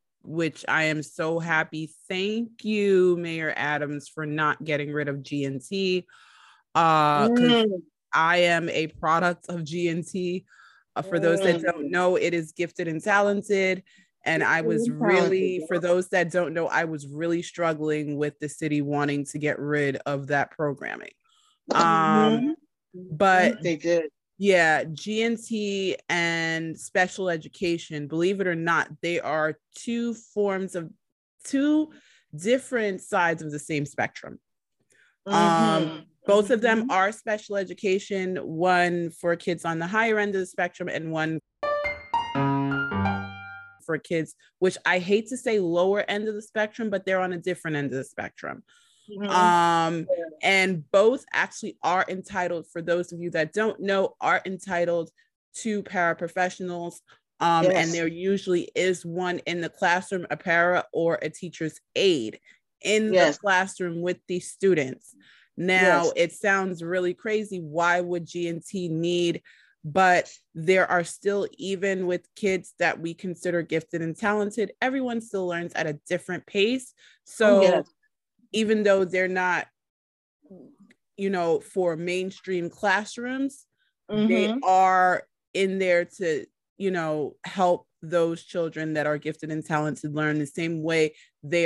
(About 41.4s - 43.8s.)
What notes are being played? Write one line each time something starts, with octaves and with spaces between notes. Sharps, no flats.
D5
C7
A#5
C#3
F6
G2
G5